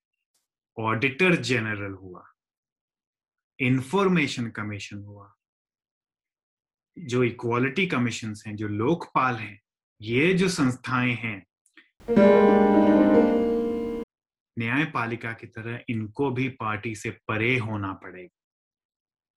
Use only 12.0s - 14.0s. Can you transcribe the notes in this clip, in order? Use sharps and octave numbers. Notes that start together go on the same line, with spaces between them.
A#3
G3
G#3
A#3
D4
D#4
D4
D#4
C4
D4
A#3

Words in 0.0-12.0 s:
ऑडिटर जनरल हुआ इंफॉर्मेशन कमीशन हुआ जो इक्वालिटी कमीशन हैं जो लोकपाल हैं ये जो संस्थाएँ हैं